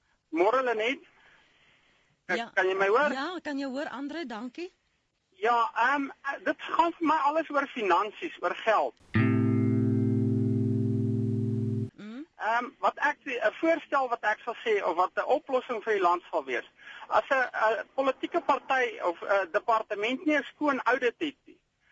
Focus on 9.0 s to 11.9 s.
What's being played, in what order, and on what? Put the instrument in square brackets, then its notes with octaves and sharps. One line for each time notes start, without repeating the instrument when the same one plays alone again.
[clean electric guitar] A2 C3